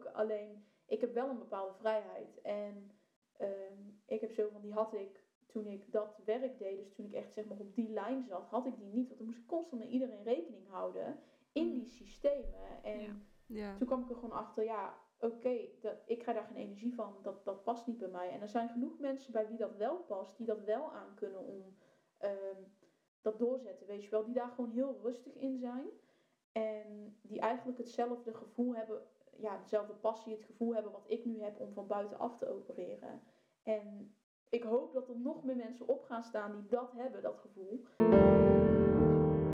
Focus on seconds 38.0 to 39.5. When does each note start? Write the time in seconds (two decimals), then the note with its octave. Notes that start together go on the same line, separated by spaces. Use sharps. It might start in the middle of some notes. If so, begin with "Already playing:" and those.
Already playing: F3 A3 A#3
38.12 F1 D#2 D#3 G3
38.97 D#2 D#3 A3